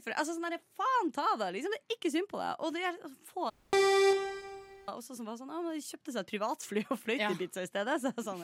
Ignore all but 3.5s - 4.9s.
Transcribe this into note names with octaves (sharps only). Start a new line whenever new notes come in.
G4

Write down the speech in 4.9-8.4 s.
også som var sånn ah, De kjøpte seg et privatfly og fløy til Ibiza i stedet. Så sånn,